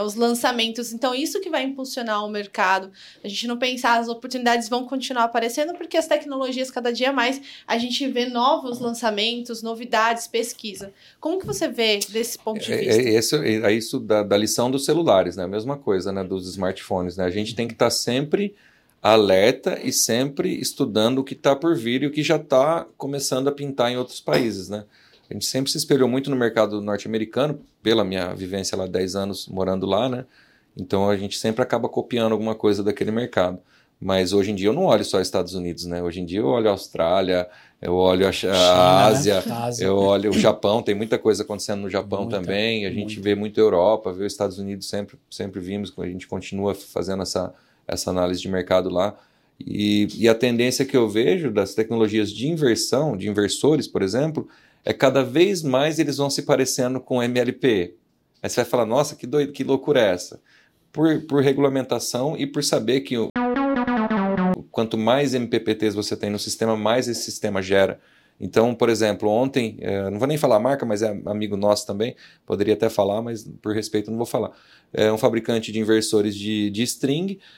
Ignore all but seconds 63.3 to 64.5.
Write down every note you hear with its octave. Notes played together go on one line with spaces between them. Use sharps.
B3
C#4
B3
B3
A3
A3
G3
F#3